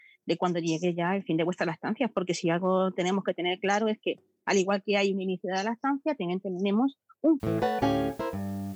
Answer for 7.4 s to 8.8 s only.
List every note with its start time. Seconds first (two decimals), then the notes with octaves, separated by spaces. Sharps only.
7.43 A2 E3
7.62 A3 B4 C#5 F#5 A5
7.82 D2 A2 C#4 G4 F5 G#5
8.19 E4 A#4 C5
8.33 G2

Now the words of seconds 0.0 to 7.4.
de cuando llegue ya el fin de vuestras lactancias, porque si algo tenemos que tener claro es que al igual que hay un inicio de la lactancia, también tenemos un